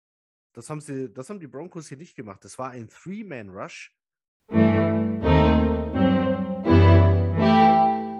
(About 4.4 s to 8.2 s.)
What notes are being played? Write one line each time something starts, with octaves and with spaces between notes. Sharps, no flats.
G2 E3 A3
D#2 D#3 A3 C4 D#4
G2 F#3 C4
F#2 E3 G3 B3 E4
E3 A3 E4 G4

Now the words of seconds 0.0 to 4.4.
das haben sie, das haben die Broncos hier nicht gemacht. Das war ein Three-Man-Rush